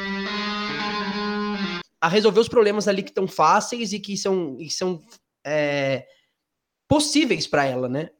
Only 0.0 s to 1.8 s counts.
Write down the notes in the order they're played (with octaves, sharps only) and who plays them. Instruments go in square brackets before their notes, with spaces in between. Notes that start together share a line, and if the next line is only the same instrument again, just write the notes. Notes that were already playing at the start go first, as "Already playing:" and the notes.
Already playing: [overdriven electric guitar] G3
G#3
D3
G#3
G#3
G3
G#3
G3
F3